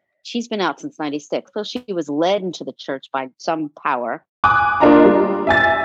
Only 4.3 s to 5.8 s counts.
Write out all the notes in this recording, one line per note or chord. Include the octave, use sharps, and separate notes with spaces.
G#5 D6 D#6 F#6
A#3 D4 F4 D#5 A#5 C6
G3
E5 G#5 A6